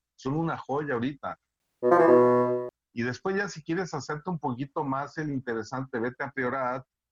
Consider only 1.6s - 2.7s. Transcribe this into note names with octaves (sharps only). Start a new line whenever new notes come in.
B2
F3
E3
B2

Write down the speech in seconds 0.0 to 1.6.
son una joya ahorita.